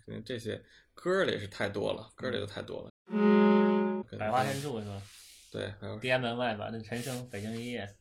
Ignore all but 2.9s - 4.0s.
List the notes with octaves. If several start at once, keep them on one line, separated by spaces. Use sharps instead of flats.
F#3 G#3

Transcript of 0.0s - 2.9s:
这些歌里是太多了，歌里都太多了。